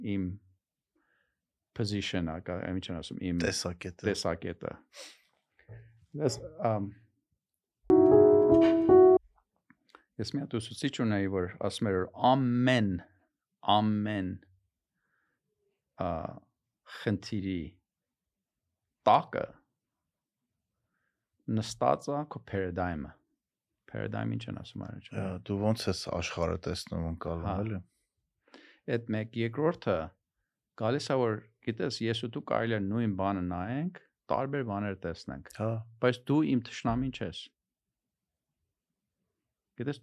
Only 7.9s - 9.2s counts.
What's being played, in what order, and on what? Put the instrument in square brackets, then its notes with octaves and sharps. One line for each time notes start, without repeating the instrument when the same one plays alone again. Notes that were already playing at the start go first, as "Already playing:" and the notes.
Already playing: [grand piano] D#4 E4 F#4
G#4
E4
F#4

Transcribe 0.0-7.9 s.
իմ position-ը, կա ինչ ասում, իմ տեսակետը։ տեսակետը։ Ես ամ